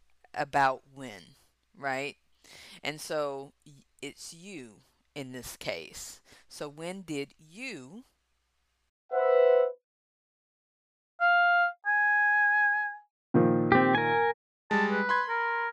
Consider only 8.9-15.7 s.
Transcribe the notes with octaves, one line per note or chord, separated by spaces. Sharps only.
B4 C5 E5 F#5
F5
G#5
A#2 D#3 F3
C4 G4
A#4 G#5
G3 G#3 A5
B4
B5 C6 G#6
A#4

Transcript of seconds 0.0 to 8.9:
about when, right? And so it's you in this case. So when did you